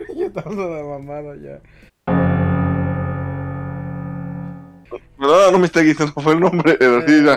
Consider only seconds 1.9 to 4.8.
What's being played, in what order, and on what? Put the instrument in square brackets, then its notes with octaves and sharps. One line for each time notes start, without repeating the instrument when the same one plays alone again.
[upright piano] F#1 F2